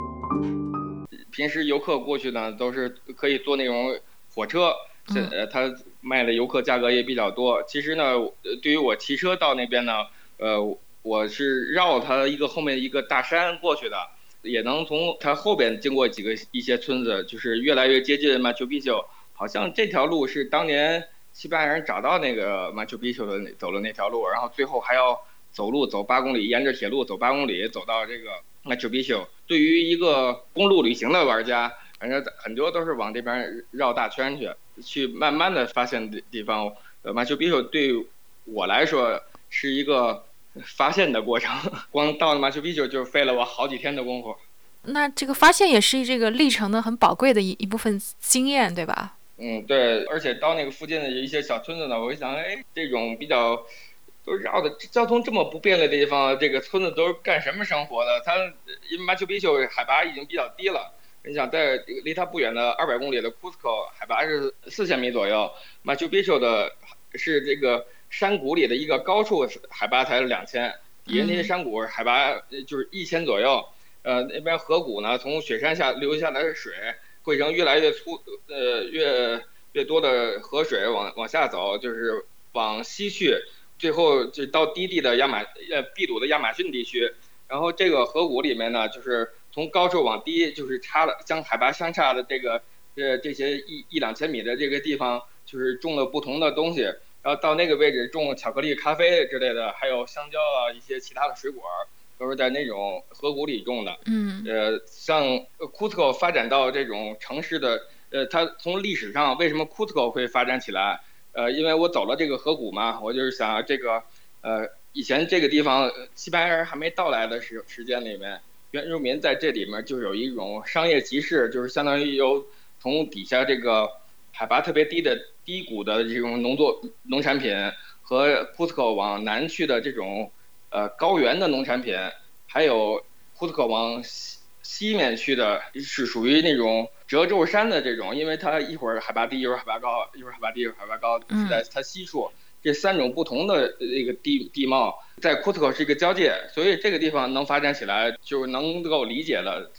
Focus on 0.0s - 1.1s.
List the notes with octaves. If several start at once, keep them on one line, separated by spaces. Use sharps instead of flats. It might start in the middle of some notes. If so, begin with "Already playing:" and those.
Already playing: D#2 C4 C6
C6
D3 G3 D4 D6
D#6